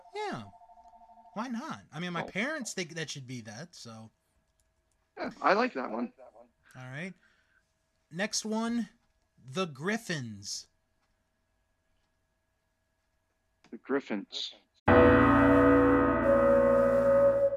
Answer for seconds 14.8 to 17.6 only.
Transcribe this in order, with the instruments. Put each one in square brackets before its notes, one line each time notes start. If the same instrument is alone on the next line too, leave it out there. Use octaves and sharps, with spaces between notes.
[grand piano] A#1 E2 [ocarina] C#4
[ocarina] C#5